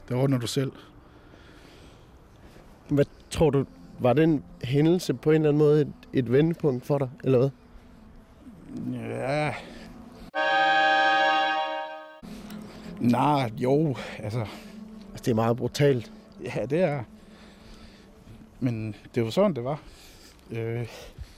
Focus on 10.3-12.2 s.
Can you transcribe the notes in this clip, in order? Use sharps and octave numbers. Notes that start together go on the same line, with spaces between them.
D#4 C#5 G5